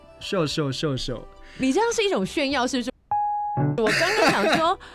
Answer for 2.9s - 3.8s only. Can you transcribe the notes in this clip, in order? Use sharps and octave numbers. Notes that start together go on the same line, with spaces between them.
G#5
B1 D3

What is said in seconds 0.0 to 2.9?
秀秀秀秀。你这样是一种炫耀，是不是？